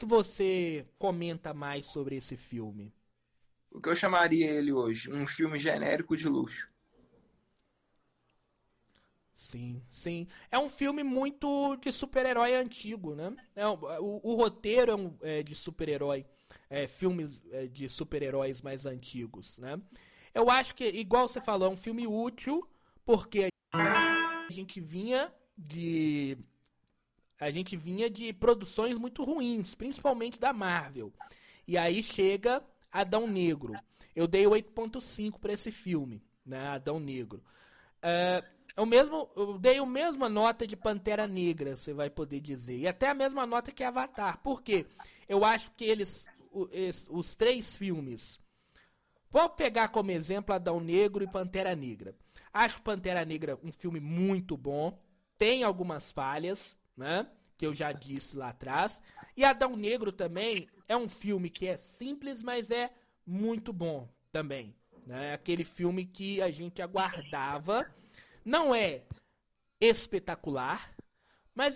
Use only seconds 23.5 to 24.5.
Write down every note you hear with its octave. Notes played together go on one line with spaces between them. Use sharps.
E3
G#3
G3
A3
E4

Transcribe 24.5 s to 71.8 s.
gente vinha de a gente vinha de produções muito ruins, principalmente da Marvel. E aí chega Adão Negro. Eu dei 8.5 para esse filme, né? Adão Negro. Uh, eu mesmo eu dei a mesma nota de Pantera Negra, você vai poder dizer, e até a mesma nota que Avatar. Por quê? Eu acho que eles os, os três filmes Vou pegar como exemplo Adão Negro e Pantera Negra. Acho Pantera Negra um filme muito bom tem algumas falhas, né? que eu já disse lá atrás. E Adão Negro também é um filme que é simples, mas é muito bom também. Né? Aquele filme que a gente aguardava. Não é espetacular, mas